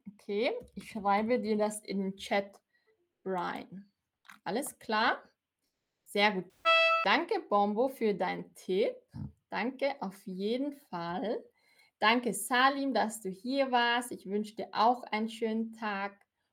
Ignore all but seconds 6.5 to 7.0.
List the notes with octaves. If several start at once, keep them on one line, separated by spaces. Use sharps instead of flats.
E5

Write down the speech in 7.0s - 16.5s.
Danke, Bombo, für deinen Tipp. Danke auf jeden Fall. Danke, Salim, dass du hier warst. Ich wünsche dir auch einen schönen Tag.